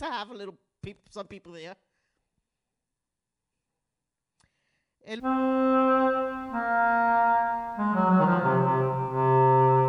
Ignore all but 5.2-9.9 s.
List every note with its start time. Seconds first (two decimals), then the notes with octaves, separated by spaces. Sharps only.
5.22 C4
6.51 A#3
7.78 G#3
7.94 F#3
8.10 F#3
8.19 D#3
8.26 F3
8.43 C3
8.64 C3
9.07 C3